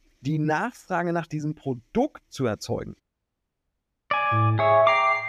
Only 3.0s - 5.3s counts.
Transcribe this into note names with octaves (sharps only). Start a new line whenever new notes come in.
D5 G#5
A2
G#4 C#5 E5
G5 A#5 D6 C7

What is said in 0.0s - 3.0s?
die Nachfrage nach diesem Produkt zu erzeugen.